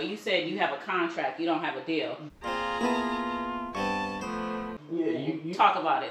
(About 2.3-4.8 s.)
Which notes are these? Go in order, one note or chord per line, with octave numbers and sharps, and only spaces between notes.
A#2 C4 F4 G#4 A#5
A#3 B3 E4 F4 B4 A5
G2 B3 C4 A5 C#6
F3 A3 B3 C5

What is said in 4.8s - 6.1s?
Yeah, you, you mm-hmm. Talk about it.